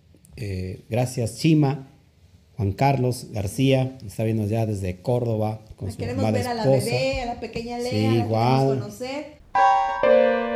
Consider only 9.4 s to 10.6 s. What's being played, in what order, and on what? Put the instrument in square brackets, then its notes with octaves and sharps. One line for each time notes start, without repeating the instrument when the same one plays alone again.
[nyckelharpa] C#5 A#5 [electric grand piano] G5 B5
[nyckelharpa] A#3 B4 [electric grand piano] C5 D5